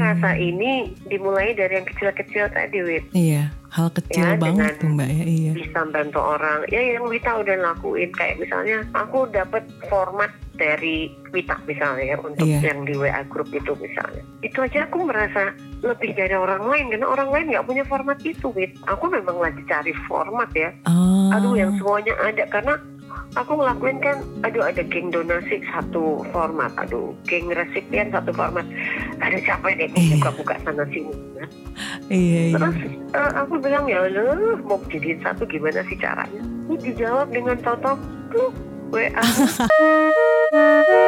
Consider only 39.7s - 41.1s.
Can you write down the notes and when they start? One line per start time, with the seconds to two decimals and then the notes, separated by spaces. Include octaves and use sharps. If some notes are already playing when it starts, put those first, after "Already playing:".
Already playing: D#5
39.78 D#4
40.15 A#4
40.52 D4 D#5
40.88 F#4 A#4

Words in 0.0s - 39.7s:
rasa ini dimulai dari yang kecil-kecil tadi Wit Iya, hal kecil Ya, banget tuh mbak ya. Iya. bisa bantu orang ya yang Wita udah lakuin kayak misalnya aku dapat format dari Wita misalnya ya untuk Iya. yang di WA grup itu misalnya itu aja aku merasa lebih dari orang lain karena orang lain nggak punya format itu Wit aku memang lagi cari format ya Oh. aduh yang semuanya ada karena aku ngelakuin kan aduh ada geng donasi satu format aduh geng resipien satu format ada siapa deh Iya. buka-buka sana sini ya. Iya, iya. Terus eh, aku bilang ya lu mau jadiin satu gimana sih caranya? Ini dijawab dengan toto tuh WA